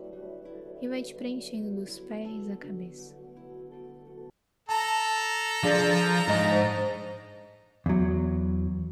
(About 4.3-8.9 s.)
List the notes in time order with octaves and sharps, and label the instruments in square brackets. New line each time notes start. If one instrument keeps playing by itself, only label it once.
[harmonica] A4 A#5 [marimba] A5
[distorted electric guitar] F3 [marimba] D4 G#4 D5
[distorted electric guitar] G#2 D#5
[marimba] C5
[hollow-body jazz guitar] E2 F#3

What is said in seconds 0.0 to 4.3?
e vai te preenchendo dos pés à cabeça.